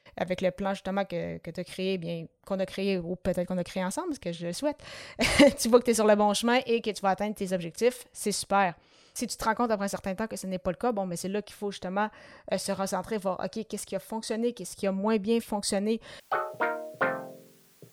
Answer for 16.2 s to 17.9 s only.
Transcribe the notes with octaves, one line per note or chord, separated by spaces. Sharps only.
F#4 G#4 A4 C#5 D#5 F#5
A#3 D#4 F4 A#4
C3 D#3 F3 G3 A3 C4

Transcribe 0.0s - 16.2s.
avec le plan justement que, que tu as créé, bien qu'on a créé, ou peut-être qu'on a créé ensemble, ce que je le souhaite, tu vois que tu es sur le bon chemin et que tu vas atteindre tes objectifs, c'est super. Si tu te rends compte après un certain temps que ce n'est pas le cas, bon, mais c'est là qu'il faut justement euh, se recentrer, voir, OK, qu'est-ce qui a fonctionné, qu'est-ce qui a moins bien fonctionné,